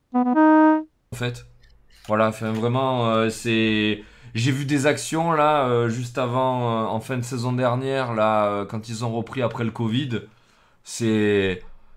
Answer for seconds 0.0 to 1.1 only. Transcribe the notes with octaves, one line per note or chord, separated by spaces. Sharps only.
B3
B3
D#4